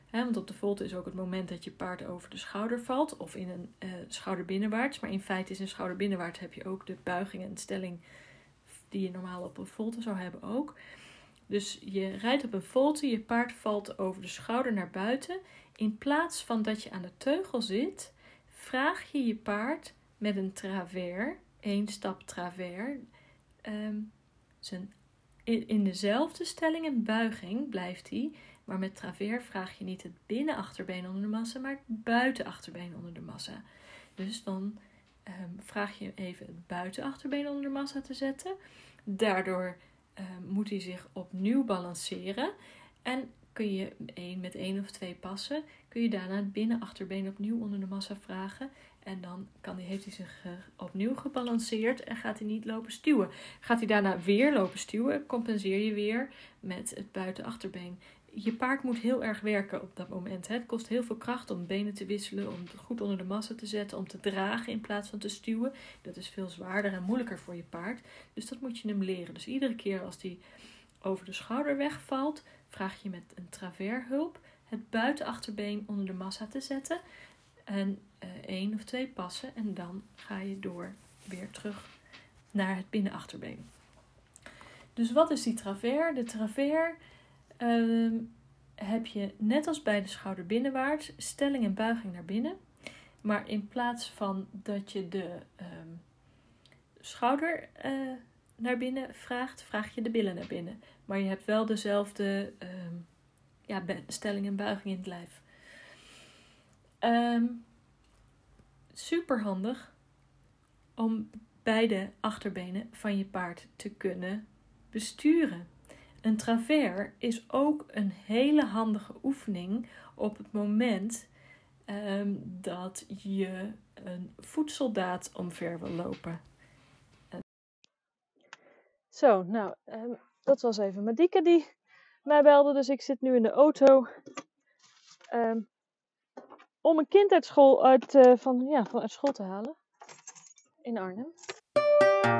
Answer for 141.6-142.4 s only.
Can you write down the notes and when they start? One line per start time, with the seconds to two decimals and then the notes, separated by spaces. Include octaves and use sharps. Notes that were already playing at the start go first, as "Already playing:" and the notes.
141.76 D5
142.01 G4
142.24 A#2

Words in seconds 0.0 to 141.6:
Want op de volte is ook het moment dat je paard over de schouder valt. Of in een uh, schouder binnenwaarts. Maar in feite is een schouder binnenwaarts heb je ook de buiging en stelling die je normaal op een volte zou hebben ook. Dus je rijdt op een volte, je paard valt over de schouder naar buiten. In plaats van dat je aan de teugel zit, vraag je je paard met een travers, één stap travers, um, zijn, in, dezelfde stelling en buiging blijft hij. Maar met travers vraag je niet het binnenachterbeen onder de massa, maar het buitenachterbeen onder de massa. Dus dan um, vraag je even het buitenachterbeen onder de massa te zetten. Daardoor um, moet hij zich opnieuw balanceren. En kun je met één of twee passen, kun je daarna het binnenachterbeen opnieuw onder de massa vragen. En dan kan hij, heeft hij zich uh, opnieuw gebalanceerd en gaat hij niet lopen stuwen. Gaat hij daarna weer lopen stuwen, compenseer je weer met het buitenachterbeen. Je paard moet heel erg werken op dat moment. Het kost heel veel kracht om benen te wisselen, om het goed onder de massa te zetten, om te dragen in plaats van te stuwen. Dat is veel zwaarder en moeilijker voor je paard. Dus dat moet je hem leren. Dus iedere keer als hij over de schouder wegvalt, vraag je met een travershulp het buitenachterbeen onder de massa te zetten. En uh, één of twee passen en dan ga je door weer terug naar het binnenachterbeen. Dus wat is die travers? De travers uh, heb je net als bij de schouder binnenwaarts stelling en buiging naar binnen. Maar in plaats van dat je de um, schouder uh, naar binnen vraagt, vraag je de billen naar binnen. Maar je hebt wel dezelfde um, ja, stelling en buiging in het lijf. Um, super handig om beide achterbenen van je paard te kunnen besturen. Een travers is ook een hele handige oefening op het moment um, dat je een voedsoldaat omver wil lopen. Zo, nou, um, dat was even Madike die mij belde. Dus ik zit nu in de auto um, om een kind uit school, uh, van, ja, van uit school te halen. In Arnhem.